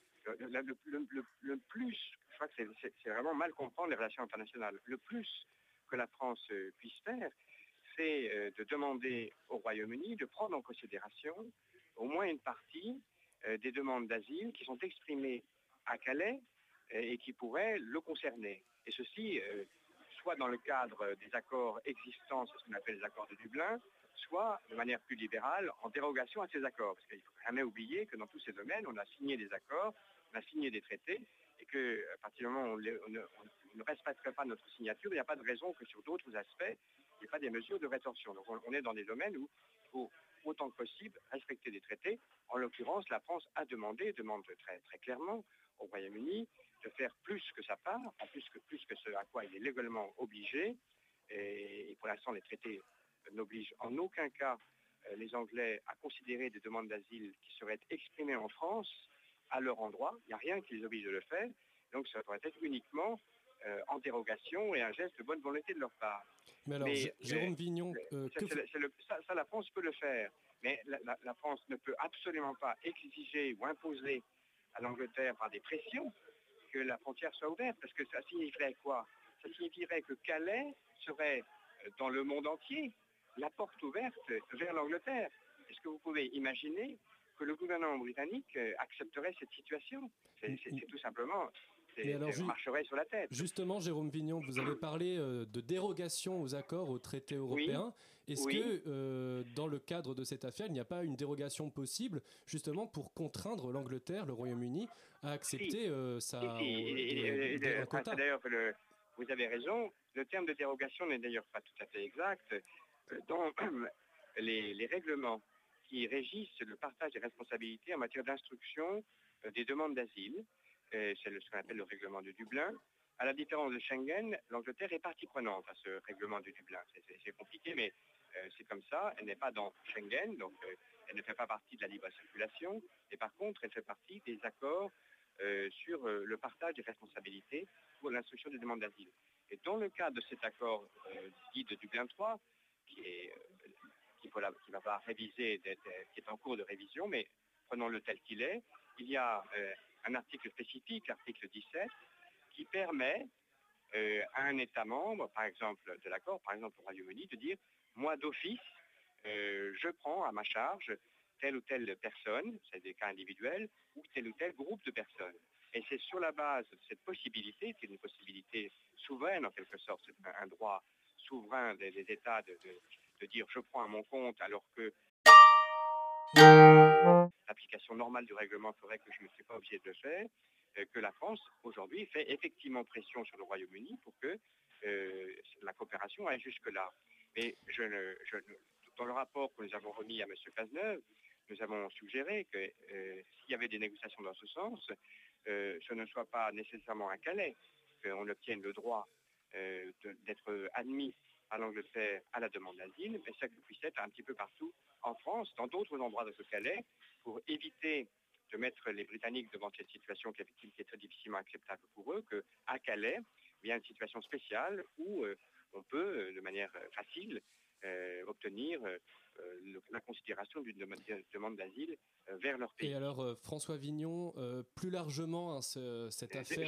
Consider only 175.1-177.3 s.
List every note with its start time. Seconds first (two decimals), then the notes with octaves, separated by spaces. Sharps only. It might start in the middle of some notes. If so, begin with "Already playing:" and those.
175.26 D#5 A#5 D6
176.36 D#3 D#4 G4 A#4
177.02 F3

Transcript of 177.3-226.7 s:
l'application normale du règlement ferait que je ne suis pas obligé de le faire, euh, que la France aujourd'hui fait effectivement pression sur le Royaume-Uni pour que euh, la coopération aille jusque-là. Mais je dans le rapport que nous avons remis à M. Cazeneuve, nous avons suggéré que euh, s'il y avait des négociations dans ce sens, ce ne soit pas nécessairement à Calais qu'on obtienne le droit d'être admis à l'Angleterre à la demande d'asile, mais ça que puisse être un petit peu partout en France, dans d'autres endroits de ce Calais, pour éviter de mettre les Britanniques devant cette situation qui est, très difficilement acceptable pour eux, qu'à Calais, il y a une situation spéciale où euh, on peut, euh, de manière euh, facile, obtenir euh, euh, le- la considération d'une demande, d'asile euh, vers leur pays. Et alors, euh, François Vignon, euh, plus largement, hein, ce- cette Euh, affaire.